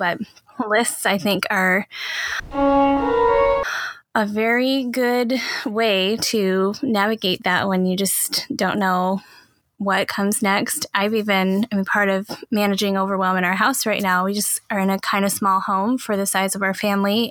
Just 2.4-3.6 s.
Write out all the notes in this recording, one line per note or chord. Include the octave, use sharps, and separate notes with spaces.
C#4
A#4 B4
C#5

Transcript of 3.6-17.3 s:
a very good way to navigate that when you just don't know what comes next. I've even, I mean, part of managing overwhelm in our house right now, we just are in a kind of small home for the size of our family.